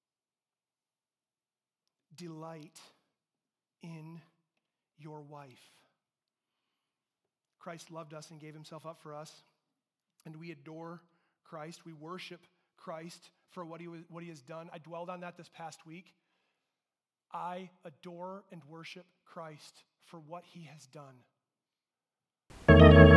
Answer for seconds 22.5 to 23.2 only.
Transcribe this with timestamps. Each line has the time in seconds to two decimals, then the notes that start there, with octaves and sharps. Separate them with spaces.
22.68 E2 D#3 A3 C#5
22.80 D#5
22.91 C#5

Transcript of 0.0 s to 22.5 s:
Delight in your wife. Christ loved us and gave himself up for us, and we adore Christ. We worship Christ for what he, what he has done. I dwelled on that this past week. I adore and worship Christ for what he has done.